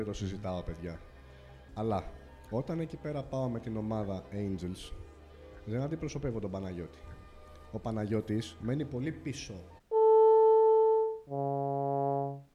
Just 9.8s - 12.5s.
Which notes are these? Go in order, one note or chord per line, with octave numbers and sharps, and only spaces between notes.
A4
C#3